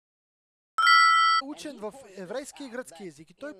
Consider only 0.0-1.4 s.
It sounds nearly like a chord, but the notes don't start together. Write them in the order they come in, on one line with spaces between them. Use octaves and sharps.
E6 F6 B6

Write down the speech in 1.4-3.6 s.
учен в еврейски и гръцки язик. И той